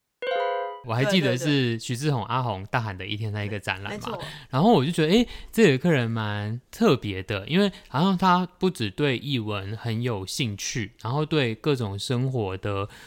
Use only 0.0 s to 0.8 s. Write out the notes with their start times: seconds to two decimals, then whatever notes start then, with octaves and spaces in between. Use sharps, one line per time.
0.22 B4
0.27 C5
0.31 F5
0.36 G#4
0.40 B5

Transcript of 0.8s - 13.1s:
我还记得是徐志宏阿宏大喊的一天那一个展览嘛，然后我就觉得，哎，这个客人蛮特别的，因为好像他不只对译文很有兴趣，然后对各种生活的